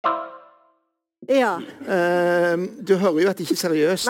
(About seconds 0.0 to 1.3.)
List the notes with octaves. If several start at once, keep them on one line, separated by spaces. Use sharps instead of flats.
E4 C5 D5 E5 F5